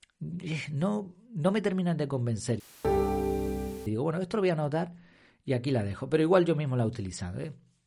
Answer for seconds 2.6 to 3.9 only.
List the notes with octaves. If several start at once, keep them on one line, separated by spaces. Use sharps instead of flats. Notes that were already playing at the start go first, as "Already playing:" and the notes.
C2 G2 D3 G4 A4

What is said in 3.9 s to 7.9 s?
Y digo, bueno, esto lo voy a anotar y aquí la dejo. Pero igual yo mismo la he utilizado. ¿eh?